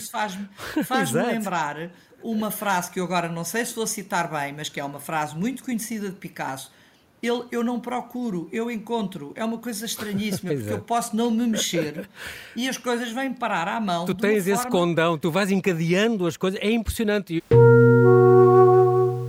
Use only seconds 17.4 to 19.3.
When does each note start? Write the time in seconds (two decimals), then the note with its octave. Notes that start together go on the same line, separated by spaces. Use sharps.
17.51 B2 A#4
18.02 F#4